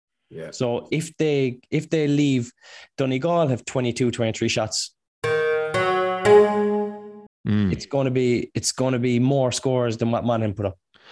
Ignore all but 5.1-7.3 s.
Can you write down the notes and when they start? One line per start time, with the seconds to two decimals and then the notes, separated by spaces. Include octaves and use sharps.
5.24 D#3
5.74 F#3
6.25 G#3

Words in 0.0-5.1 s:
Yeah. So if they if they leave Donegal have 22, 23 shots,